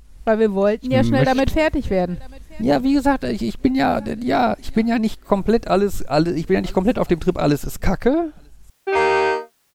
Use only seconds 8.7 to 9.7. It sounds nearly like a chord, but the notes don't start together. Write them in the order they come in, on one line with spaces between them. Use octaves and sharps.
G4 D#4 A#3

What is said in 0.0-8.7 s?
Weil wir wollten ja Ich schnell möchte- damit fertig werden. Ja, wie gesagt, ich, ich bin ja, ja, ich bin ja nicht komplett alles, alles, ich bin ja nicht komplett auf dem Trip, alles ist Kacke.